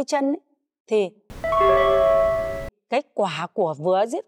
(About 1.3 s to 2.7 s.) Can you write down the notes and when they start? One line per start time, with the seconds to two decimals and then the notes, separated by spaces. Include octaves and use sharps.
1.44 E5
1.52 C#6
1.61 G4
1.69 C#5
1.77 E5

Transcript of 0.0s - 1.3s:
chân ấy, thì